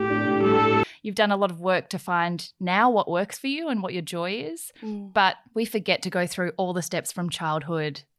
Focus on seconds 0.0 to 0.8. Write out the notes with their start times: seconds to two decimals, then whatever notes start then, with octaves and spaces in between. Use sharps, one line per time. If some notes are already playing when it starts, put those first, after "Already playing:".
Already playing: A2 G4
0.10 D4
0.26 A2
0.43 G3 A4
0.60 A2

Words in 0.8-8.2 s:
you've done a lot of work to find now what works for you and what your joy is. Mm. But we forget to go through all the steps from childhood